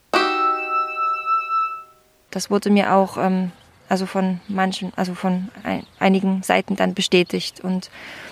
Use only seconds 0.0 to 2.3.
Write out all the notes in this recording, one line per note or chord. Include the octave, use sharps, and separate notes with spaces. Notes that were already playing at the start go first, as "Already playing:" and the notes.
D#4 F#4 G4 E6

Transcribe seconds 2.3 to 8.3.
Das wurde mir auch ähm, also von manchen, also von ein, einigen Seiten dann bestätigt und